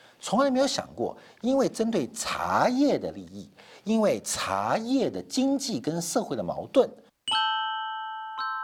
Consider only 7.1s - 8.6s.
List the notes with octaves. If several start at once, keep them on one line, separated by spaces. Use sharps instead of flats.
F#7
A5 E6 G6 G7
C6 E6 G6